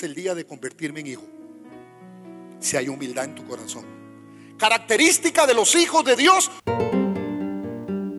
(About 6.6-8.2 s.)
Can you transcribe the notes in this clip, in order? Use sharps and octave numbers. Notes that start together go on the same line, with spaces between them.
A#2 A#4
A4
G3 C4
A#2 D4
G3
A#2
G3